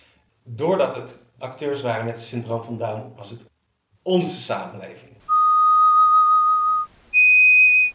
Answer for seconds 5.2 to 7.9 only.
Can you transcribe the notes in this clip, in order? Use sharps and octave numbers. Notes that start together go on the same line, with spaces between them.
D#6
D#7